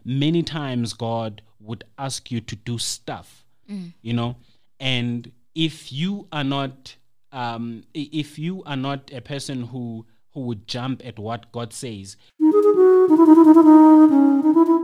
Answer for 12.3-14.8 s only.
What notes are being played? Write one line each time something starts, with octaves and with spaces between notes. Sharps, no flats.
D#4
G#4
G#4
F#4
D#4
E4
D#4
E4
D#4
E4
D#4
C#4
D#4
E4
E4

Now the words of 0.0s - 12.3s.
Many times god would ask you to do stuff you know? And if you are not um if you are not a person who who would jump at what god says